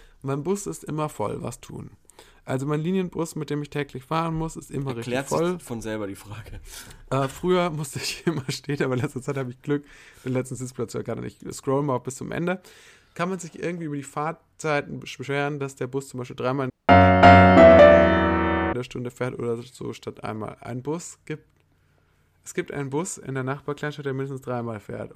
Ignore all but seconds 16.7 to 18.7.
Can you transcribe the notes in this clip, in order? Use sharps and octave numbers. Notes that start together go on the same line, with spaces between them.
F#2 F5
F#2 F5
E2 E5
D5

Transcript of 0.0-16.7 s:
Mein Bus ist immer voll. Was tun? Also mein Linienbus, mit dem ich täglich fahren muss, ist immer Erklärt richtig voll. sich von selber die Frage. Äh, früher musste ich immer stehen, aber in letzter Zeit habe ich Glück. Den letzten Sitzplatz ja gerade nicht. Scroll mal bis zum Ende. Kann man sich irgendwie über die Fahrzeiten beschweren, dass der Bus zum Beispiel dreimal in